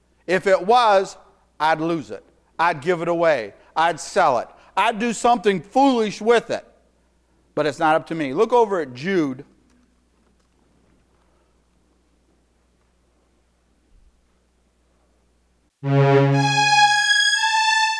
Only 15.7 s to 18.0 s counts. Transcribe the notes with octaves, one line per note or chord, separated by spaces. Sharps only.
C#3
G#5
G#6
A5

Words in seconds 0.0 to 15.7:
If it was, I'd lose it. I'd give it away. I'd sell it. I'd do something foolish with it. But it's not up to me. Look over at Jude.